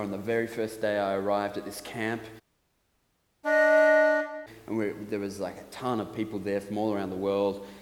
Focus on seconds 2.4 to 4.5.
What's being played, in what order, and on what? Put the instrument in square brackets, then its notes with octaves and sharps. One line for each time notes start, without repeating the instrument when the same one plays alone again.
[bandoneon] D4 [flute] D#5